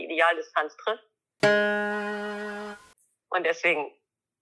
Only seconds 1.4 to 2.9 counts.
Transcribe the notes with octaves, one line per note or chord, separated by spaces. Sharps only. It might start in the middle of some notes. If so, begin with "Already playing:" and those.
G#3